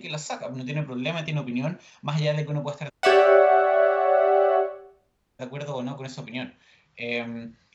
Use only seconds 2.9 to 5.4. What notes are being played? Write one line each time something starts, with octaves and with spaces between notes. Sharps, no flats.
G4 C#5 D5 E5 F#5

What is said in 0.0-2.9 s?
Que la saca, no tiene problema, tiene opinión, más allá de que uno pueda estar